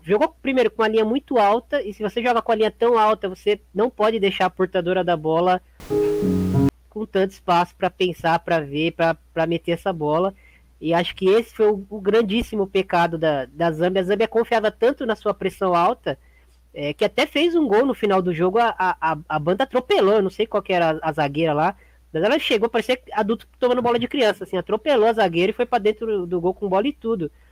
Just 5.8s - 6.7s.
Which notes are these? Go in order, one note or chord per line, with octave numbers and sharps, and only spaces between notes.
D#3 G#4
F#2
C#3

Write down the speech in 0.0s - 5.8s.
Jogou primeiro com uma linha muito alta, e se você joga com a linha tão alta, você não pode deixar a portadora da bola